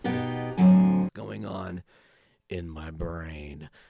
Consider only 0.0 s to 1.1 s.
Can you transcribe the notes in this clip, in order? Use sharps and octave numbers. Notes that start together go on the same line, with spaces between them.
B2 B3 D#4 G4
F2 A2 D3 F#3 C5 G#5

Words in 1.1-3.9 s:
going on in my brain.